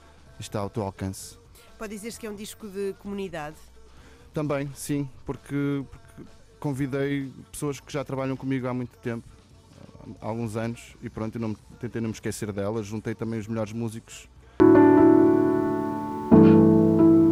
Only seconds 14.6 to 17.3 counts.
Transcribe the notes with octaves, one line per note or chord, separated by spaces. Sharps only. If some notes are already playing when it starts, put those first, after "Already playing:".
Already playing: A2 D4 E4 F#4
D4
E4
G2 E3 A3
E4